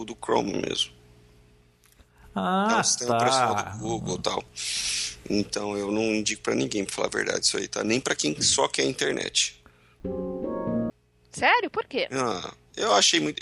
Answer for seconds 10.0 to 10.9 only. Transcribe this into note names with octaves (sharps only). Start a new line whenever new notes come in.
F#3 C4 C#4 G4 G#4 C5
A#3 C4 D#4 F4 A#4 C#5
A#2 F3 A#3 D#5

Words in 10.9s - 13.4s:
Sério? Por quê? Ah, eu achei muito.